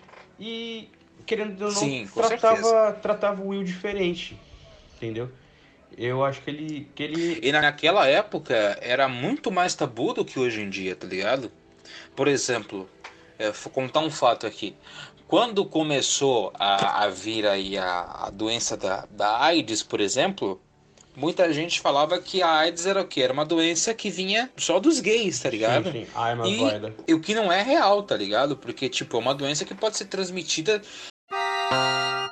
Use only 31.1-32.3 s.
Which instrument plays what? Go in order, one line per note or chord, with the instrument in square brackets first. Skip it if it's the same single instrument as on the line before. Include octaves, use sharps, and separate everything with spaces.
[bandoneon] G4 D#6 [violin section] F5 A#5 B6
[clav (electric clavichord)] C3 [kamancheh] F6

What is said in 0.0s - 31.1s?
E, querendo ou não, Sim, tratava, tratava o Will diferente, entendeu? Eu acho que ele, que ele E naquela época era muito mais tabu do que hoje em dia, tá ligado? Por exemplo, é, vou contar um fato aqui. Quando começou a, a vir aí a, a doença da, da AIDS, por exemplo, muita gente falava que a AIDS era o quê? Era uma doença que vinha só dos gays, tá ligado? Sim, sim. E, e o que não é real, tá ligado? Porque, tipo, é uma doença que pode ser transmitida